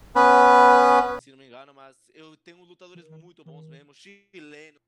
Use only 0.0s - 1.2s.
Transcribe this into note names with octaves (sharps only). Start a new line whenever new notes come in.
B3 C#4 B4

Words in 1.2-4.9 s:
Se não me engano, mas eu tenho lutadores muito bons mesmo, chilenos,